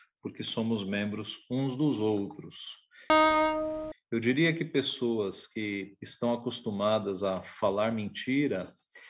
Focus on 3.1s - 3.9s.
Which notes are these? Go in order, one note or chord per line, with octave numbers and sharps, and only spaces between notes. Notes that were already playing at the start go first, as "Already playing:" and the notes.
Already playing: D#4